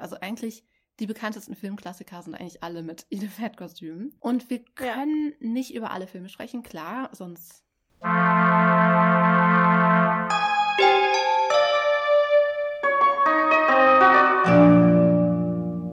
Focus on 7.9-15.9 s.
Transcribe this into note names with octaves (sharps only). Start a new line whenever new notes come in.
F3 A3
G#5 D#6
G4 C5 G5
A5
D5 F5 E6
C#5
C#6
D#4
D#5
C4
F#4
D5
F#2 A#2 F3 D4 D5